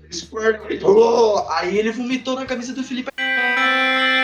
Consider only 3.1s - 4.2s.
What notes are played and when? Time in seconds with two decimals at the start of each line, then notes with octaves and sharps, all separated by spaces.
3.18 C4 G6 B6 D7 F#7
3.37 B3
3.57 C4 E6 A6 D7 F#7
3.96 E6 A6 D7 F#7